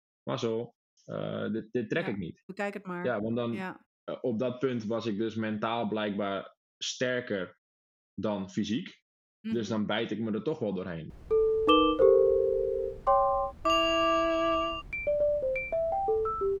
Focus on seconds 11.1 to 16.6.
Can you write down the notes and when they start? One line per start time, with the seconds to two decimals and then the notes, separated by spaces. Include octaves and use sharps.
11.31 A4
11.67 D#4 A#4 B4 D6 E7 G7
11.99 G4 A4 A#4 C5
13.07 C#5 G5 C6 D6
13.65 E4 D6 F7
14.93 D7
15.07 D5
15.20 D5
15.42 C5
15.56 D7
15.72 E5
15.92 G5
16.08 A4
16.25 E6
16.41 G4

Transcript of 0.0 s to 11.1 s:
mazzel, uh, dit, dit trek ik niet. Bekijk het maar. Ja, want dan uh, op dat punt was ik dus mentaal blijkbaar sterker dan fysiek. Dus mhm. dan bijt ik me er toch wel doorheen.